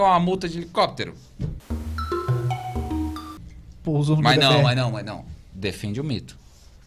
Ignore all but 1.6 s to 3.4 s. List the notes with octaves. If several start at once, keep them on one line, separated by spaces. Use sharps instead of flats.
D#2
E6
F4
B2
F#5
D#2
D#4
D6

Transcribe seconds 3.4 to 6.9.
Pousou no Mas não, mas não, mas não. Defende o mito.